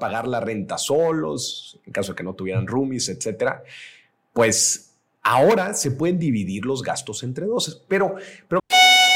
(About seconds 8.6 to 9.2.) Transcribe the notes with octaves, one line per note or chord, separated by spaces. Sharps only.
F#5